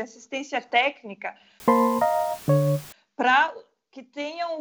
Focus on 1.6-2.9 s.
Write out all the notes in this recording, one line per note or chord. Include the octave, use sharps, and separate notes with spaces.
A#3 A#4 C5 A5 B5 C6
D#5 F5 A#5
D3 C#5